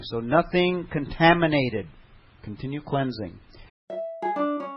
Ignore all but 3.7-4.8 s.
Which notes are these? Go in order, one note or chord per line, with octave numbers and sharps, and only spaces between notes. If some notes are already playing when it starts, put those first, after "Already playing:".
E5
G#4
D4
C#4